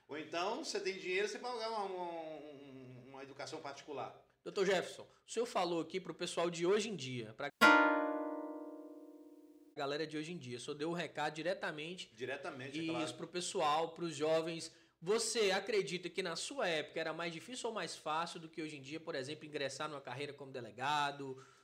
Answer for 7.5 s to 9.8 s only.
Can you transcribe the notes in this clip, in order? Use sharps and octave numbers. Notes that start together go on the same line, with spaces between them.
D4 D#4 F4 A#4 B4 C#5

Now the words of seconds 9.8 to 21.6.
galera de hoje em dia, o senhor deu o um recado diretamente. Diretamente, e é claro. Isso para o pessoal, para os jovens você acredita que na sua época era mais difícil ou mais fácil do que hoje em dia, por exemplo, ingressar numa carreira como delegado,